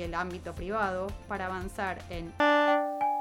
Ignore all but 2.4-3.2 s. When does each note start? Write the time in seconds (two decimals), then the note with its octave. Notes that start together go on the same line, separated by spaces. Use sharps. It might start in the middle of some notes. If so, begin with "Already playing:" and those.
Already playing: D4 G#5
2.68 G5
3.01 G#5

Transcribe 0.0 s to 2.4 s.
el ámbito privado para avanzar en